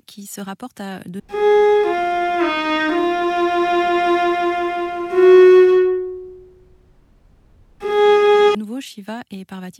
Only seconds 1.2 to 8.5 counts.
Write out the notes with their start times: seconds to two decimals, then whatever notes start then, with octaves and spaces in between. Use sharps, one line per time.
1.32 G#4
1.87 F4
2.42 D#4
2.96 F4
5.14 F#4
7.86 G#4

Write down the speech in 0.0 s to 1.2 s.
qui se rapporte à de